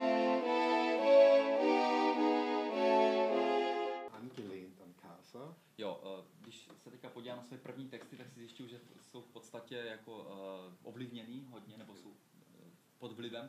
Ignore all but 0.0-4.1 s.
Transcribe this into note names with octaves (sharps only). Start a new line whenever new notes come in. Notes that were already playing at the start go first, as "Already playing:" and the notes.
Already playing: A3 C4 F4
B3 E4 A4
A3 C#4 E4 C#5
B3 D#4 G4
B3 D#4 G#4
A3 C#4 F#4 A4 C#5
C4 F4 G#4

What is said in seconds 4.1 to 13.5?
angelehnt an Casa. Jo, uh, když se teďka podívám na své první texty, tak si zjišťuju, že jsou v podstatě jako uh, ovlivněný hodně, nebo jsou pod vlivem